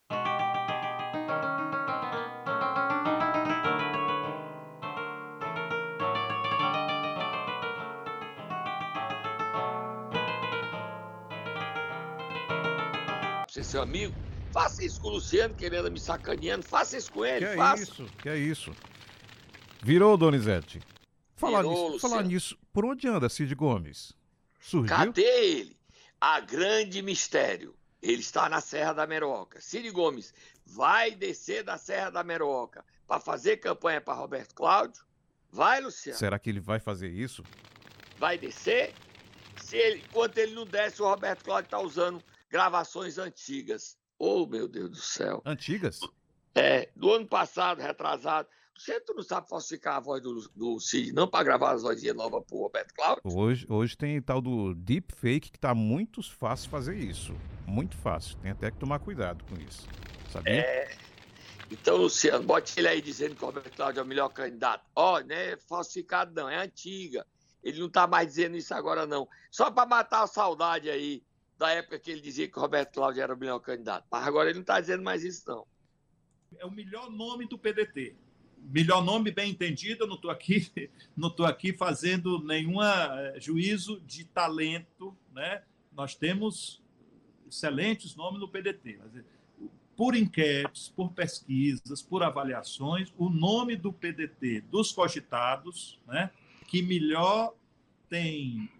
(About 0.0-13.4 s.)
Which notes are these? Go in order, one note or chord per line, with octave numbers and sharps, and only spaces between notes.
B2 G#3 F#4
G4
G4
G4
B2 G#3 G#4
G4
G#4
D#4
C3 D#3 G3 C#4
C#4
D#4
C#4
B2 G#3 C4
B3
A#3 B3
A#2 F#3 A3 C#4
C4
C#4
D4
B2 G3 D#4
E4
D#4
D#4 E4
D3 F#3 A3 A#4
B4
C#5
B4
C3 D#3 G#3
D3 F#3 A3 C5
A#4
C#3 E3 A3 A4
A#4
A#4
A2 F#3 A3 C#5
D5
C#5
D5
C#5
D3 G3 D5
D#5
D5
D#5
B2 F#3 A3 D5
C5
B4
A#4
C#3 F#3 A3
A4
G#4
C3 E3 G#3
F#4
G4
G4
A2 F#3 A3 G#4
G#4
A4
A4
B2 F#3 A3
A#2 F3 G#3 B4
C5
B4
A#4
A#4
A2 F3 G#3
A2 E3 G#3 B4
A#4
G4 G#4
A#4
C3 E3 G3
C5
B4 C5
C#3 E3 G#3 A#4
A#4
A4
G#4
B2 G3 G#4
G4